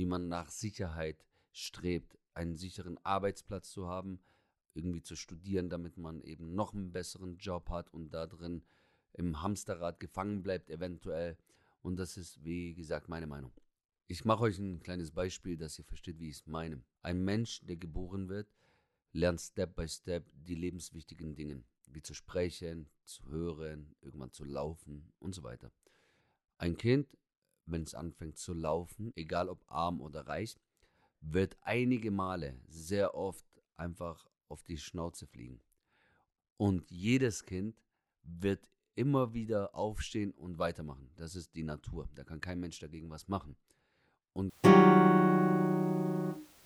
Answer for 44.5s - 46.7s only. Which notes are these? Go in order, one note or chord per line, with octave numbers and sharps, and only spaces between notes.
D#3 F#3 G3 F4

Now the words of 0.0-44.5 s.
man nach Sicherheit strebt, einen sicheren Arbeitsplatz zu haben, irgendwie zu studieren, damit man eben noch einen besseren Job hat und da drin im Hamsterrad gefangen bleibt eventuell. Und das ist, wie gesagt, meine Meinung. Ich mache euch ein kleines Beispiel, dass ihr versteht, wie ich es meine. Ein Mensch, der geboren wird, lernt Step by Step die lebenswichtigen Dinge, wie zu sprechen, zu hören, irgendwann zu laufen und so weiter. Ein Kind wenn es anfängt zu laufen, egal ob arm oder reich, wird einige Male, sehr oft einfach auf die Schnauze fliegen. Und jedes Kind wird immer wieder aufstehen und weitermachen. Das ist die Natur. Da kann kein Mensch dagegen was machen. Und